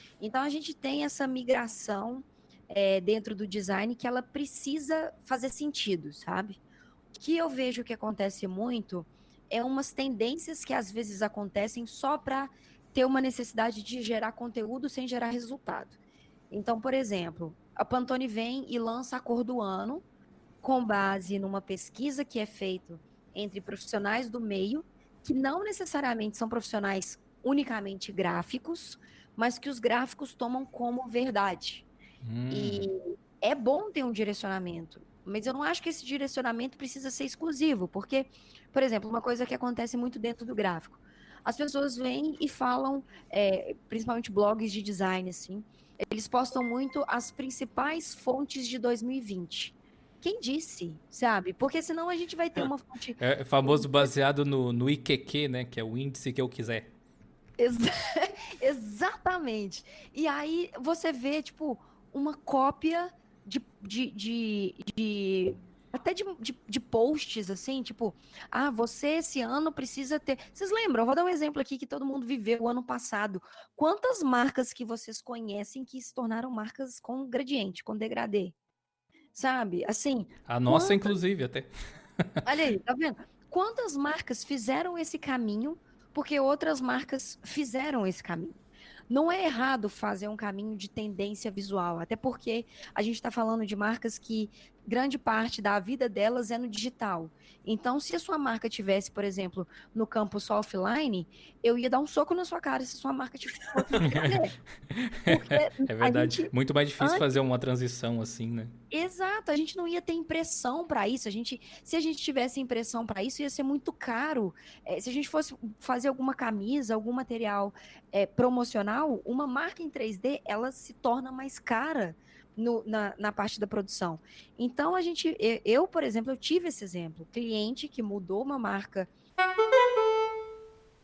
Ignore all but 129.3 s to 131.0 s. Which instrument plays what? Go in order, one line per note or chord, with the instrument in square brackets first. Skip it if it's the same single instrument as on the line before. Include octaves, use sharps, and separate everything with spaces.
[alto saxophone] F#4
A4
C5
B4
A4